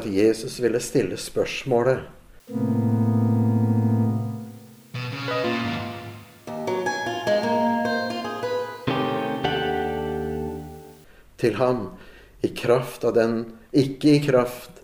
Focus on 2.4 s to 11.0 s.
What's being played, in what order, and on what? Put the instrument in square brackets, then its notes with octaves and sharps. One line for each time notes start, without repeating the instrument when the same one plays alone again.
[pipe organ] A2 C3 A#3 B3
[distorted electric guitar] B2
C#3
[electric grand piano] B4 D#5
[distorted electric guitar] A#2 [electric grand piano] F4
[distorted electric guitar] D#2 G#2
[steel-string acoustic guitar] D#2
F#3
G#5
F4
G#3
A#3
C5
F4
G#4
B4
[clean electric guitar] C3 D#3 A3 C#4 G4
D#2 D4 G4 A4 F#5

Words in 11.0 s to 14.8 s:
til ham i kraft av den Ikke i kraft,